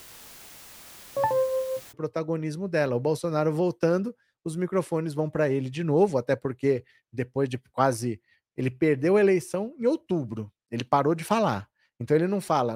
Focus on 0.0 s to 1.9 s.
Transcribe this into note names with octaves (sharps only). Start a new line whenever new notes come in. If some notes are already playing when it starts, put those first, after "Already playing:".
C#5
A5
C5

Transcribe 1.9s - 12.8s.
protagonismo dela. O Bolsonaro voltando, os microfones vão para ele de novo, até porque depois de quase. Ele perdeu a eleição em outubro, ele parou de falar. Então ele não fala